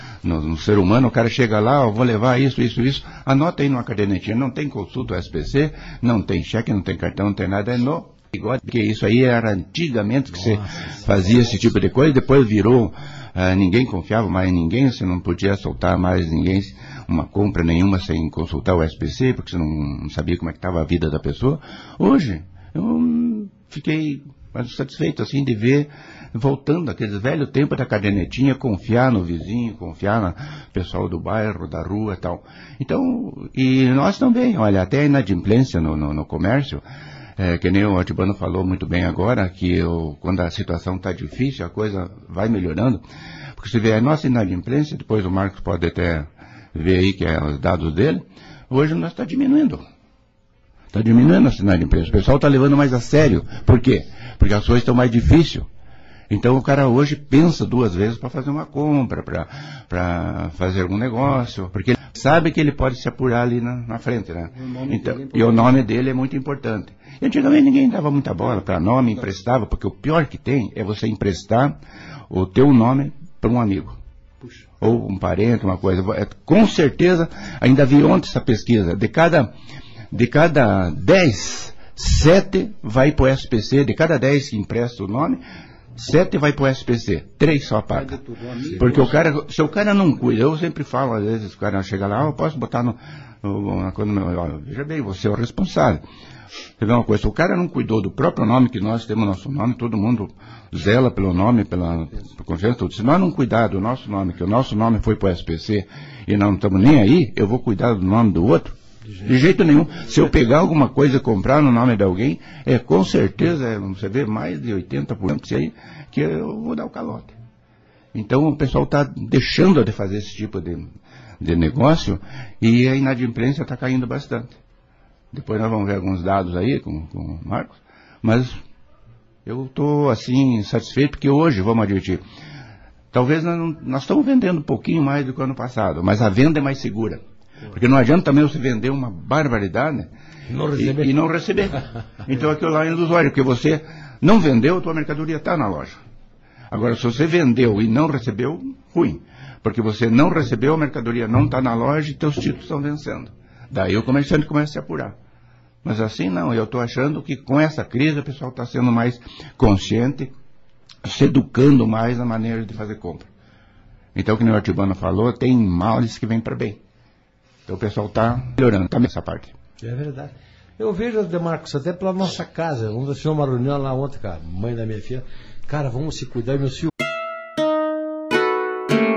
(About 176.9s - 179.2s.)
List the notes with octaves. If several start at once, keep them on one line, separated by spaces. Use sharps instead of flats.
E5 F5
D#4
F#4 A4 B4
A3 A#3 C#4 G4